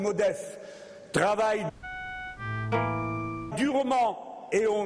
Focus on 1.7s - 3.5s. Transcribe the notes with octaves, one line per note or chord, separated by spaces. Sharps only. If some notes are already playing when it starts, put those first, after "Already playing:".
F#5
A2 G4
E3 A#3 D6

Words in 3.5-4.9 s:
durement et ont